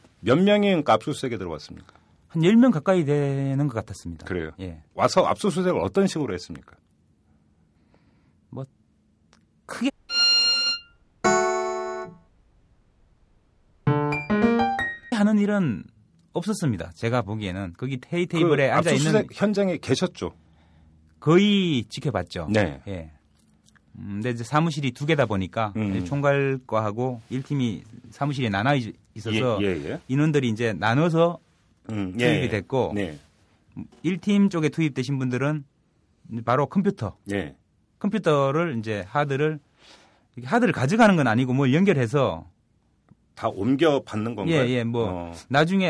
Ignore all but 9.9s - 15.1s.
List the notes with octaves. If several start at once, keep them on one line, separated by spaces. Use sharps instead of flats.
F6
A3 F#4
D3
D7
G#3
A#3
G5
A#6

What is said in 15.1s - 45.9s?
하는 일은 없었습니다. 제가 보기에는 거기 회의 테이블에 그 앉아 있는 현장에 계셨죠. 거의 지켜봤죠. 네. 예. 음, 근데 이제 사무실이 두 개다 보니까 음. 총괄과하고 1팀이 사무실에 나눠 있- 있어서 예, 예, 예. 인원들이 이제 나눠서 음, 투입이 됐고 네. 1팀 쪽에 투입되신 분들은 바로 컴퓨터, 예. 컴퓨터를 이제 하드를 하드를 가져가는 건 아니고 뭘 연결해서 다 옮겨 받는 건가요? 예, 예, 뭐 어. 나중에